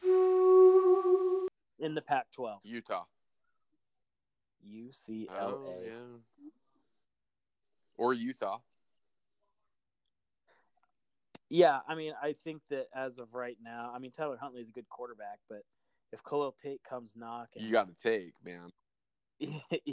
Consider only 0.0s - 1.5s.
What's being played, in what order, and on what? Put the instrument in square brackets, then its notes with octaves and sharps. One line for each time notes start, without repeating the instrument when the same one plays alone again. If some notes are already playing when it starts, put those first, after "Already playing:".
[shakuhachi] F#4